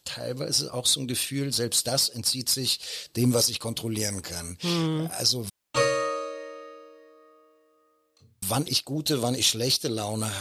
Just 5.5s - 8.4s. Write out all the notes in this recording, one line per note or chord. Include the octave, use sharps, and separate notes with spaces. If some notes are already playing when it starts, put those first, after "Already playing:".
D#4 A#4 C#5 D#5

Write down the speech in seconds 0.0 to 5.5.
teilweise auch so ein Gefühl, selbst das entzieht sich dem, was ich kontrollieren kann. Also